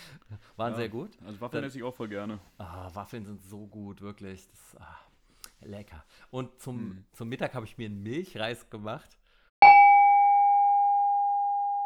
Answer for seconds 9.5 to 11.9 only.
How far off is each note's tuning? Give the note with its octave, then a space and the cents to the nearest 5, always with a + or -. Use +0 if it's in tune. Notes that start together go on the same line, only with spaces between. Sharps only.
G#5 -45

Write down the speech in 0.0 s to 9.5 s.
Waren ja, sehr gut. Also Waffeln esse ich auch voll gerne. Ah, Waffeln sind so gut, wirklich. Das, ah, lecker. Und zum, hm. zum Mittag habe ich mir einen Milchreis gemacht.